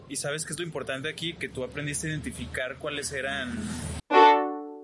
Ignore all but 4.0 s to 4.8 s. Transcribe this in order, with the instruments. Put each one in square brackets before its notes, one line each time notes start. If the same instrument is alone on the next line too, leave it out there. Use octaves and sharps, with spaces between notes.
[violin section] D4 F#4 A4